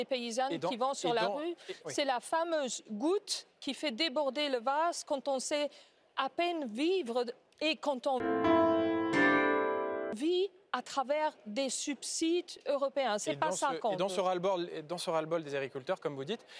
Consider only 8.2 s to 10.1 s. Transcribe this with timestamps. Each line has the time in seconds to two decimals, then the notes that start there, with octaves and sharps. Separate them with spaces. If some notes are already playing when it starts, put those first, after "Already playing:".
Already playing: A2 F3 A#3 C4
8.44 E4
9.13 G3 A#3 D4 A4 C5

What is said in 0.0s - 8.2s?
paysannes qui vont sur la rue. C'est la fameuse goutte qui fait déborder le vase quand on sait à peine vivre et quand on